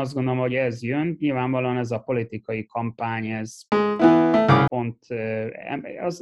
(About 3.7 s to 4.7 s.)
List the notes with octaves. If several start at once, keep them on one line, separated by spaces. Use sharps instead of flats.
G#3
E3 B3 E4
A3
C2 C#3 D6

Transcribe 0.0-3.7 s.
azt gondolom, hogy ez jön. Nyilvánvalóan ez a politikai kampány, ez